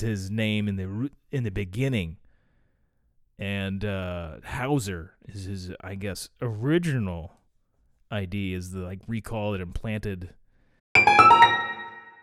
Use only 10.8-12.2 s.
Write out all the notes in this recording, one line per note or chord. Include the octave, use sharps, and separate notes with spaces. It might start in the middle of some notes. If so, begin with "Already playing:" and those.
D7
G#5
E6
A#5
A#6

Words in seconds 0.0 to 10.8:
his name in the in the beginning, and uh, Hauser is his, I guess, original ID is the like recall that implanted